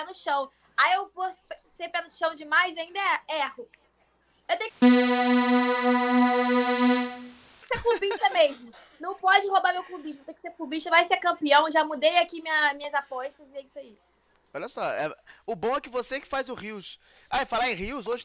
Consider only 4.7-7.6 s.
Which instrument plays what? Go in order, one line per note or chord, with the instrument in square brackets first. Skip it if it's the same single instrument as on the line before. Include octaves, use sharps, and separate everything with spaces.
[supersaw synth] B3 B6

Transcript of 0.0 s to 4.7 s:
no chão. Aí eu vou ser pé no chão demais e ainda é, erro. Eu tenho